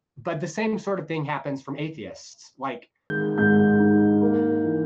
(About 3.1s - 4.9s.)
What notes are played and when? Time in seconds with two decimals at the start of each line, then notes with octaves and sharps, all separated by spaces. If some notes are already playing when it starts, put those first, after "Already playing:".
Already playing: D#3 G#3 G6
3.38 G#2 G6
3.80 D#4
4.21 A#3
4.63 E3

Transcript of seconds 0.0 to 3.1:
But the same sort of thing happens from atheists, like